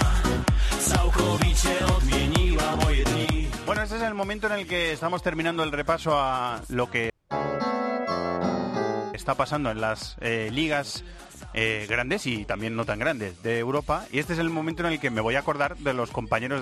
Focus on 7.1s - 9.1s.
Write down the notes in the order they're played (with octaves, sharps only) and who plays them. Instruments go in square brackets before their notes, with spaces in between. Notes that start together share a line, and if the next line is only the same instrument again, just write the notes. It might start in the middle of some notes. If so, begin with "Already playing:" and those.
[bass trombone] D2 [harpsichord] C#3 [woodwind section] G3 C#5 E5
[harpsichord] A3 C4 [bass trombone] B3
[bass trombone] F2 [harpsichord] D5 C6 C#6
[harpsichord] B1 G2 D#5
[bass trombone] A2 [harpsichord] G#3 G4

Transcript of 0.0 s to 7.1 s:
Bueno, este es el momento en el que estamos terminando el repaso a lo que